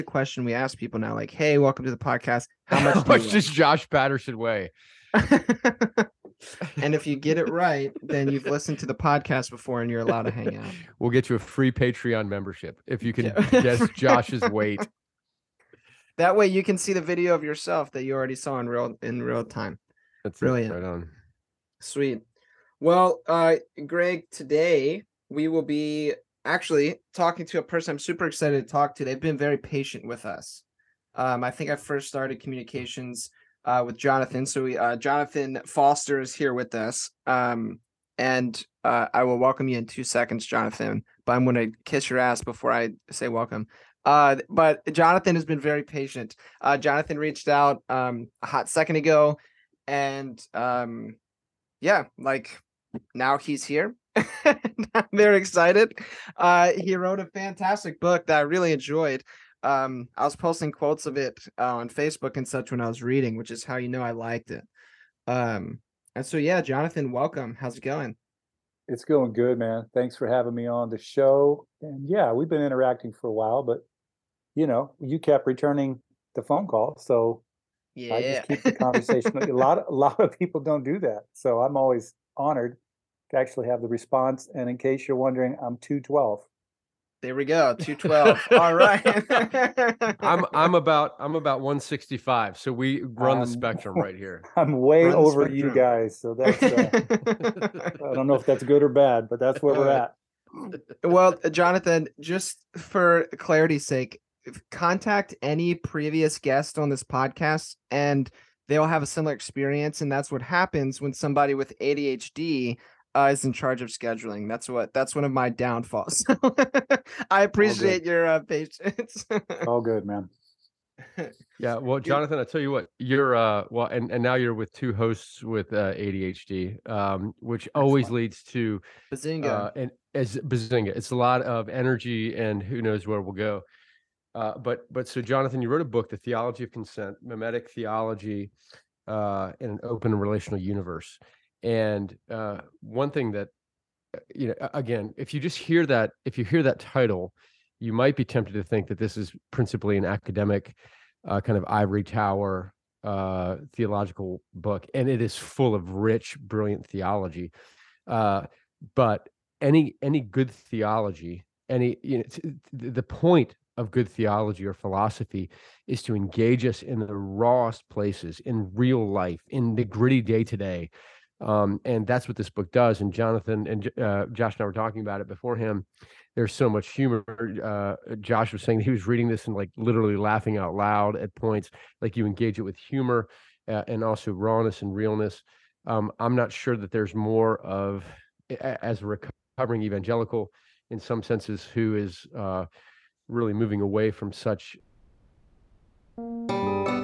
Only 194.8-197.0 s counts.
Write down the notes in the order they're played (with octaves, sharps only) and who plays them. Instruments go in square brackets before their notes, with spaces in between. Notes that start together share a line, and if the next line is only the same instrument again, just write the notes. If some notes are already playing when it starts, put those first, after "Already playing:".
[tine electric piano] A#3
[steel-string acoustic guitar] G3
[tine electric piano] G2 G#4
[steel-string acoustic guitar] B3 D5 [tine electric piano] E6 C#7